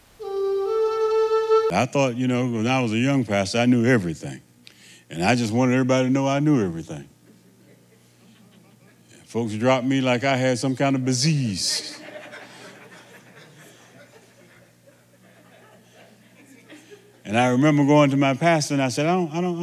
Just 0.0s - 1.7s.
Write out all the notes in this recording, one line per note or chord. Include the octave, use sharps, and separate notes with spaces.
A4
G4
A4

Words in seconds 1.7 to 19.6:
I thought, you know, when I was a young pastor, I knew everything, and I just wanted everybody to know I knew everything. Folks dropped me like I had some kind of disease. and I remember going to my pastor and I said, I don't, I don't, I